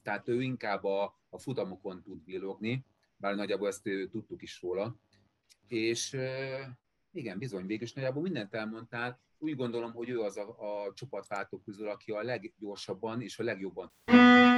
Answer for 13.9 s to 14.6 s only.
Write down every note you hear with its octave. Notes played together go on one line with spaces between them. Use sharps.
B3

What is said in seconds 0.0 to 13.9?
Tehát ő inkább a, a futamokon tud villogni, bár nagyjából ezt tudtuk is róla. És igen, bizony, végül is nagyjából mindent elmondtál. Úgy gondolom, hogy ő az a, a csapatváltók közül, aki a leggyorsabban és a legjobban